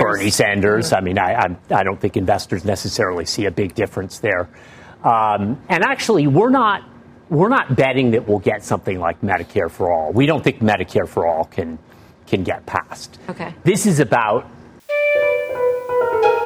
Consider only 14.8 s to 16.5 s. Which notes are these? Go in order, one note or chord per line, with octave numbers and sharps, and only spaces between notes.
D5
C5
B4
C5
B4
B4
A#4
A4
A#4 G#5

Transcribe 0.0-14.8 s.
Bernie Sanders. I mean, I, I, I don't think investors necessarily see a big difference there. Um, and actually, we're not we're not betting that we'll get something like Medicare for all. We don't think Medicare for all can can get passed. Okay. This is about